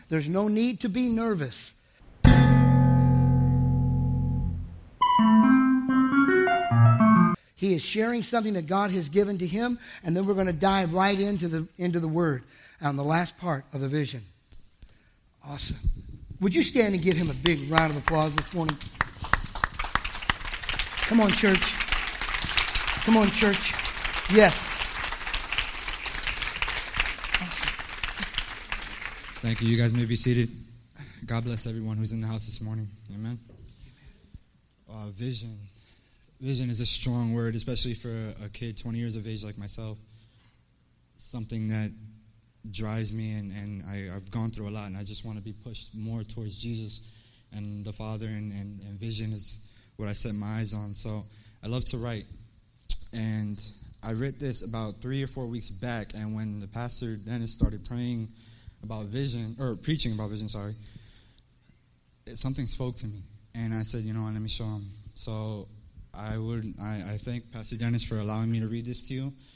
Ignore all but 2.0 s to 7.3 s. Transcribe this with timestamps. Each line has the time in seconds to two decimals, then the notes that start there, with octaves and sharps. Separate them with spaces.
2.24 F1 B3
5.01 B5
5.19 A3
5.43 C4
5.89 C4
6.12 C#4
6.28 F#4
6.47 F5
6.71 A#2
6.85 E5
7.00 A3
7.16 F3